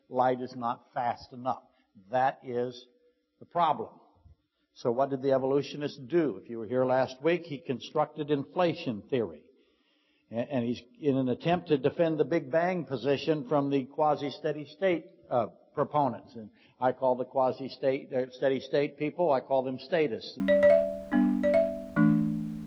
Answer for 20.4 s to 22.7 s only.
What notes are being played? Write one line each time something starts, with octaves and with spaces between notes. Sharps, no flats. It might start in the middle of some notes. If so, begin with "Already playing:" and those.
Already playing: G3 C#4
D5
D5
E5
G3 B3 D4
D5
E5
E3 A3 D4